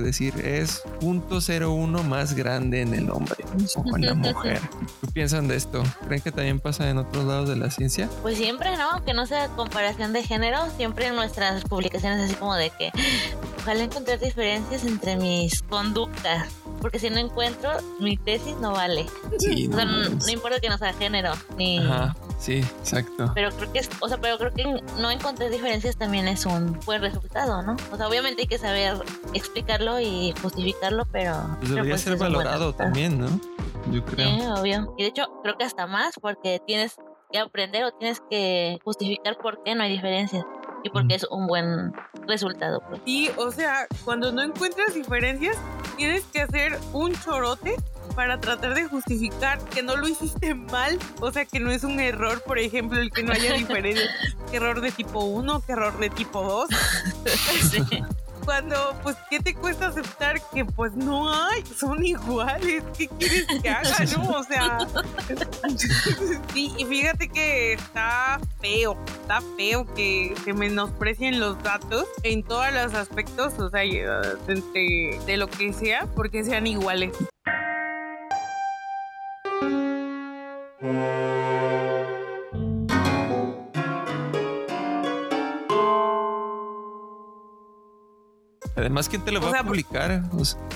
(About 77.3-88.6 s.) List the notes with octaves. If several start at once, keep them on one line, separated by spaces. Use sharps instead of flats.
D#4 F5 G6
G5
G4
C#4
C3 G4 A#4 C5
G1 D#2 A3
F#2 C4 D#4 F#4
A2 C3 F#3 C#4 G#5 C7
B3 F#4 G4
D#3 E3 F#3 C#4 F4 C5
G#2 D3 B3 B4
G#4 A#4 C#5 D#5
F#3 G3 A#3 D4 F4
B4 C#5
C#4 D#4 A4 D5 F#5 G5
G#3 A3 C6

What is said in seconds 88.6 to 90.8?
Además, ¿quién te lo O va sea, a publicar? O sea,